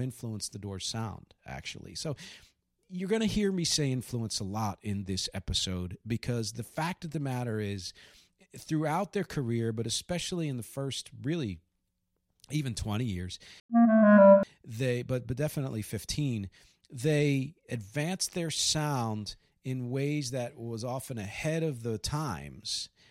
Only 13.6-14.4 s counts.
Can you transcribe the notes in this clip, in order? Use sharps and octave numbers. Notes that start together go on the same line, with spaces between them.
A#3
A3
G#3
G3